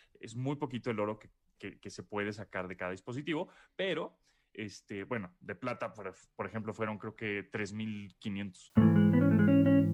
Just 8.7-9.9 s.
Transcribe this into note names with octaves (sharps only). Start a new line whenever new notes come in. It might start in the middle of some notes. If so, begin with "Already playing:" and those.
G#2 E3 A3
G#3
B3
C#4
A3
G#3
C#4
C#4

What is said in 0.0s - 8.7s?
es muy poquito el oro que se puede sacar de cada dispositivo, pero, este, bueno, de plata, por, por ejemplo, fueron creo que 3.500